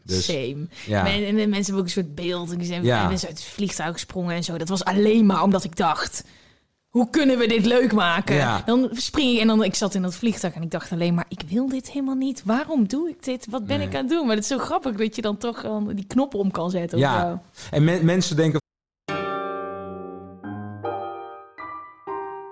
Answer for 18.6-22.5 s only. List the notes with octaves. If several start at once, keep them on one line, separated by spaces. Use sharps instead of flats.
F#2 G3
F#2
G#2 G6
F4 G4 A#4 D5 G5 D#6
B5 D6 B6
G4 A#5 C6